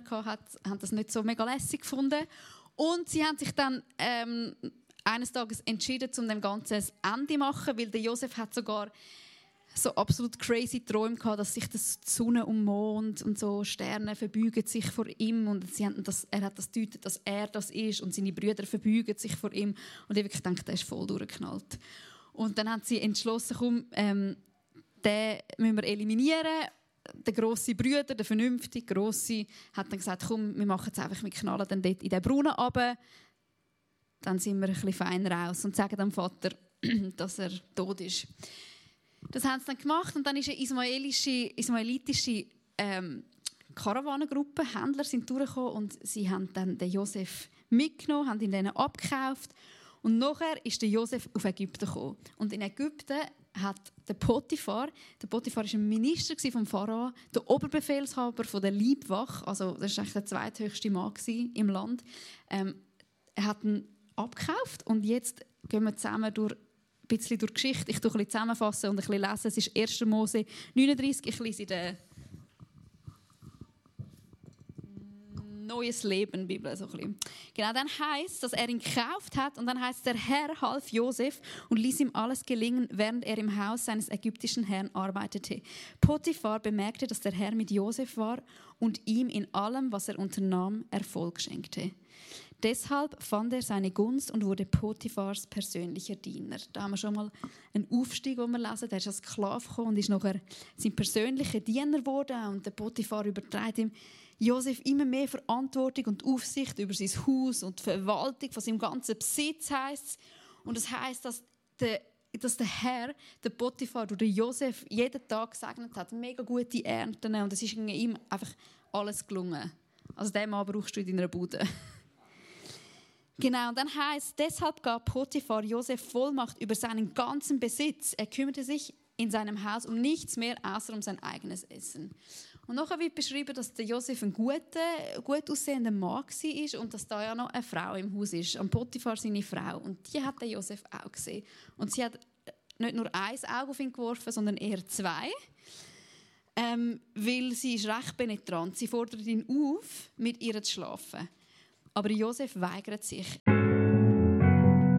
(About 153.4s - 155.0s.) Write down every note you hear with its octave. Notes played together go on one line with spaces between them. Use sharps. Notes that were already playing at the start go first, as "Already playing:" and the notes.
G#2 G#3 C#4 F#4 A4
G#2
A2
F2
F#2 C#3 F#3 B3
G2